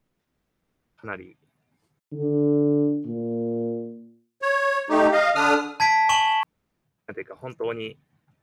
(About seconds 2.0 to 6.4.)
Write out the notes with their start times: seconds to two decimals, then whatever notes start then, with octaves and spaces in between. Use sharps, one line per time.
2.13 D3
3.05 A#2
4.42 C#5
4.90 A3 D#4 G4
5.12 D#5 F5
5.35 D3 D4 D#6 F6
5.80 A5 G#6 B6 D7
6.09 G#5 C#6 E7 F#7 G7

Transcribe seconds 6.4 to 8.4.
なんていうか、本当に、